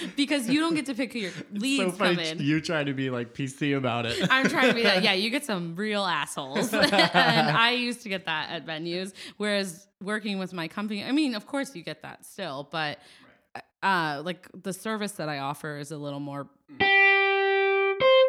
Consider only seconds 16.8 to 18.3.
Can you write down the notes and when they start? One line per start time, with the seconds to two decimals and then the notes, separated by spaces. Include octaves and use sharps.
16.81 G4
18.01 C5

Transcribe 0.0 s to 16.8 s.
because you don't get to pick who your leads so come in. you try to be like PC about it. I'm trying to be that. Yeah, you get some real assholes. and I used to get that at venues. Whereas working with my company, I mean, of course you get that still, but uh like the service that I offer is a little more